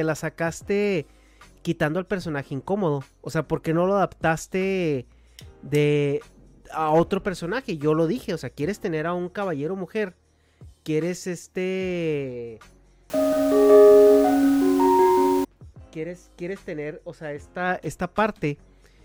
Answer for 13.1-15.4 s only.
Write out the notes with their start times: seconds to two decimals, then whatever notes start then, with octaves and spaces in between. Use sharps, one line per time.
13.14 C#4 D#5
13.33 C#4
13.52 G#4
13.69 G#4 D#5
13.88 C#4
14.07 C#4
14.24 C#4 F#5
14.43 C#4
14.61 F#4
14.80 F#4 A#5
14.99 F#4
15.17 C#4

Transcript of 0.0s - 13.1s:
la sacaste quitando al personaje incómodo. O sea, ¿por qué no lo adaptaste de a otro personaje? Yo lo dije, o sea, quieres tener a un caballero mujer. Quieres este